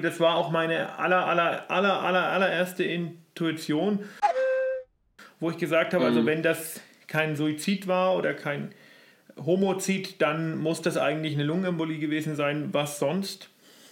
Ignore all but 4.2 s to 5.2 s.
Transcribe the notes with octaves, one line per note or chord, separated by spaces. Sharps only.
G#5
F5
C5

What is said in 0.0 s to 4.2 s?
Das war auch meine aller, aller, aller, aller, allererste Intuition,